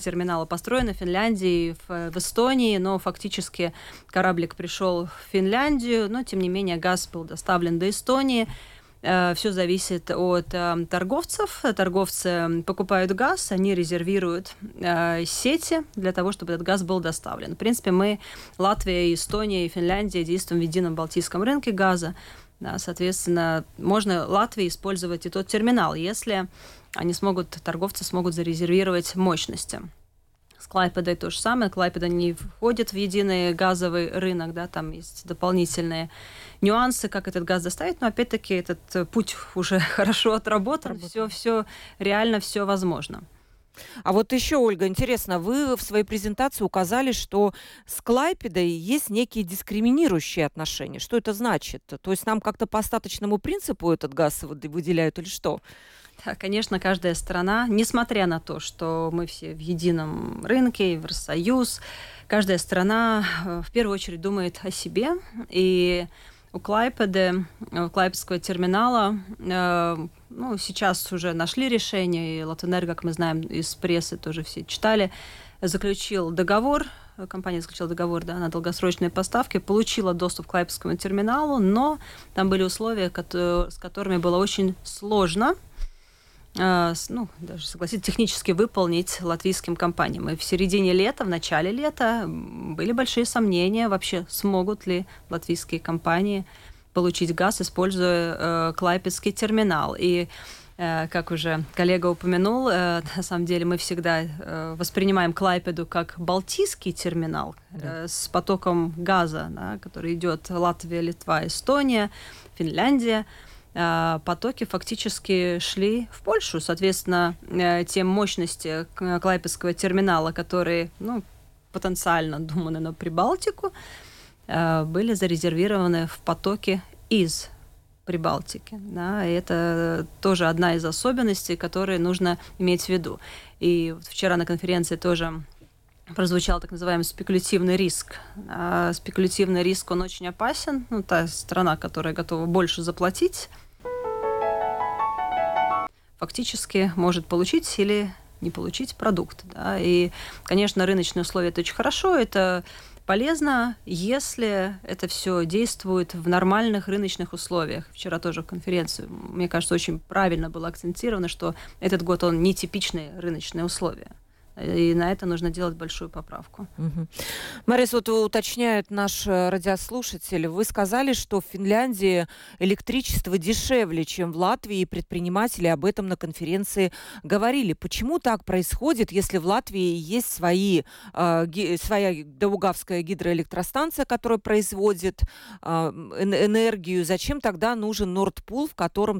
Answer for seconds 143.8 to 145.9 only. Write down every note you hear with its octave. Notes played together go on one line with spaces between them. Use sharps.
B4
A4
A4 C#5
E5 G#5
F#5 A5
G#5 B5
A5 C#6
F#5 A5
F#5
E5 G#5
F#5 A5
C#6 E6